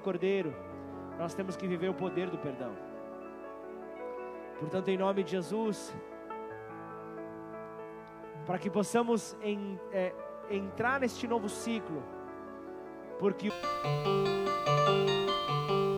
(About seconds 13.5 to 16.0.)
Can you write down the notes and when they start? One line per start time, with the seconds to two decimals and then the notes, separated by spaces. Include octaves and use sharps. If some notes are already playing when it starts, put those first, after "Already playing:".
Already playing: F4 C5
13.63 D4
13.84 D3
14.05 G3
14.26 F4
14.46 D4
14.66 D3 D5
14.77 D5
14.86 G3 F5
15.07 F4 A#5
15.28 D4 C6
15.48 D3
15.69 G3